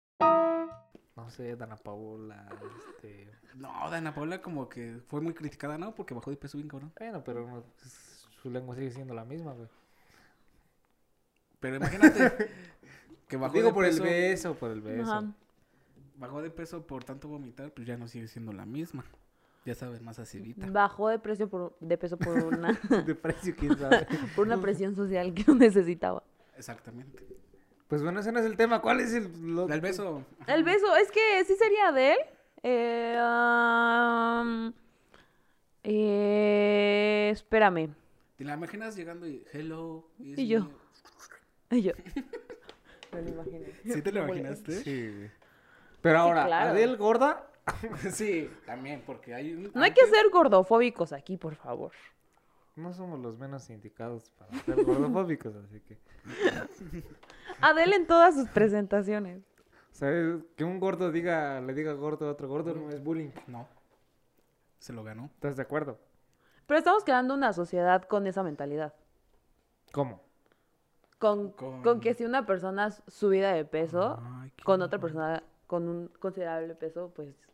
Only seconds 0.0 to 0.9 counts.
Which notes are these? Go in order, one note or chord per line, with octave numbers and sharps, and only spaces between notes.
E4 E5 A#5 D#6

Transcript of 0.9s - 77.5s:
no sé, Dana Paola, este... No, Dana Paula como que fue muy criticada, ¿no? Porque bajó de peso bien, cabrón. Bueno, pero no, pues, su lengua sigue siendo la misma, güey. Pero imagínate que bajó Digo de por peso, el beso, por el beso. Ajá. bajó de peso por tanto vomitar, pues ya no sigue siendo la misma. Ya sabes, más acidita. Bajó de precio por, de peso por una, De precio, quién sabe. por una presión social que no necesitaba. Exactamente. Pues bueno, ese no es el tema. ¿Cuál es el...? lo- El beso. El beso, es que sí sería de él. Eh, eh, espérame. ¿Te la imaginas llegando y hello? Y yo. me"? Y yo. Me lo imaginé. ¿Sí te lo imaginaste? Sí. Pero ahora, claro. Adele gorda... sí, también, porque hay un... No hay que ser gordofóbicos aquí, por favor. No somos los menos indicados para ser gordofóbicos, así que... Adele en todas sus presentaciones. ¿Sabes? Que un gordo diga, le diga gordo a otro gordo no es bullying. No. Se lo ganó. ¿Estás de acuerdo? Pero estamos creando una sociedad con esa mentalidad. ¿Cómo? Con, Con- con que si una persona subida de peso, Ay, con otra persona con un considerable peso, pues